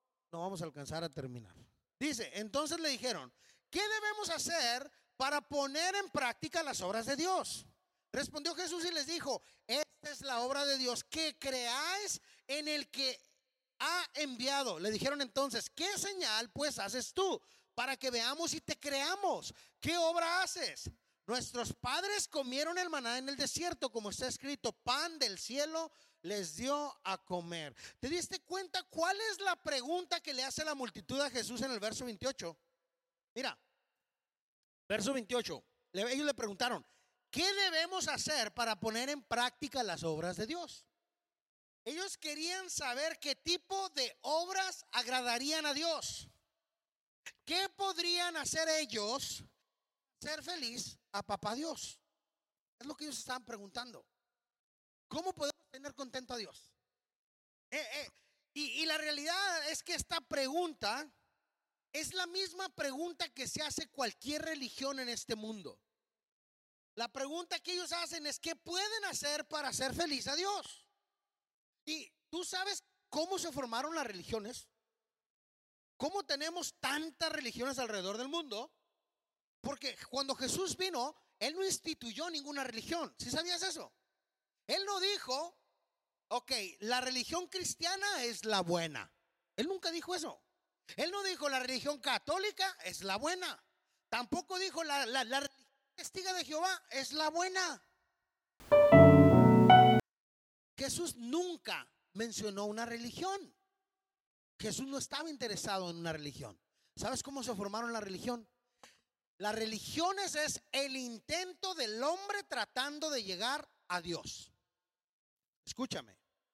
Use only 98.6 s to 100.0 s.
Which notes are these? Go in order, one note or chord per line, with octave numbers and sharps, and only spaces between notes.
D5
F#2 D3 F#3 E5
B2 F#3 A3
B2 A3 F#5